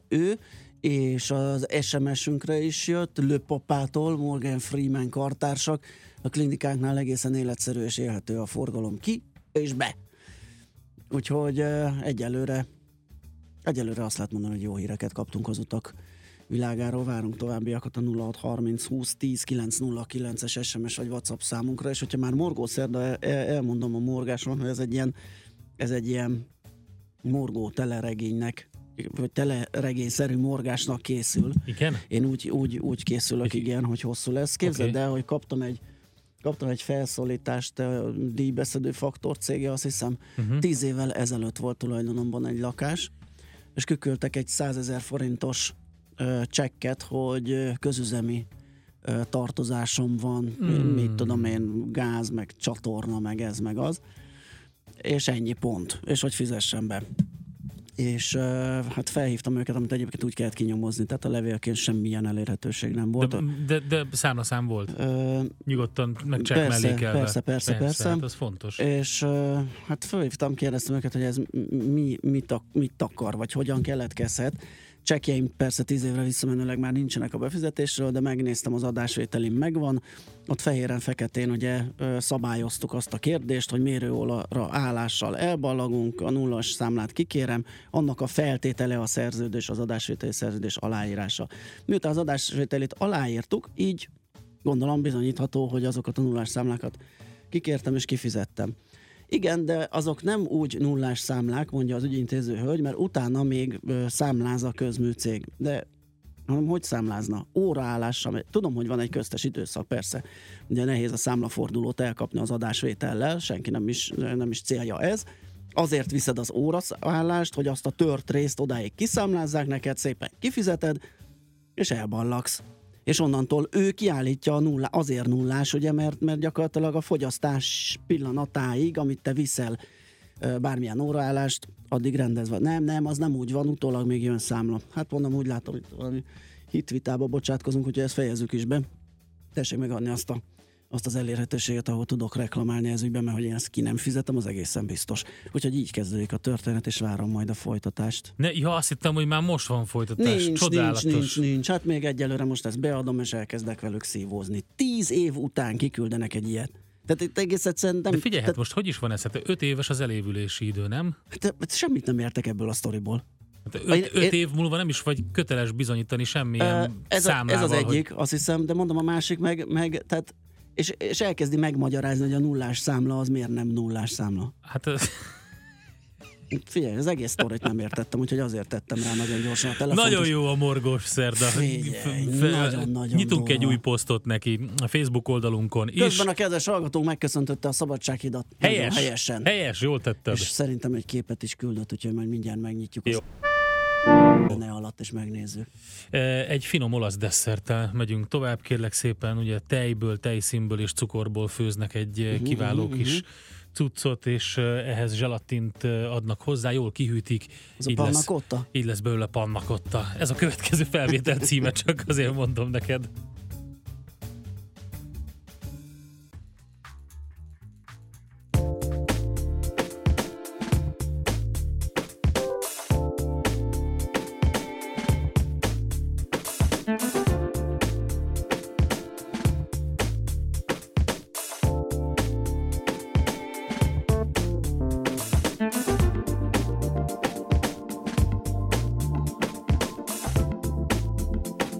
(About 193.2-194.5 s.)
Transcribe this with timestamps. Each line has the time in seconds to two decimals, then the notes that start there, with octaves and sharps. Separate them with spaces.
193.44 D5
194.06 A#2 C#3 E3 F#3 D4